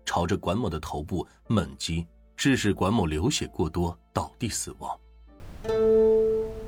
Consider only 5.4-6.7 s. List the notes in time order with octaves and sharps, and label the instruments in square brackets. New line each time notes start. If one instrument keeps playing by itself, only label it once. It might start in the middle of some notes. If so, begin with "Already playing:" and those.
[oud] A3 A4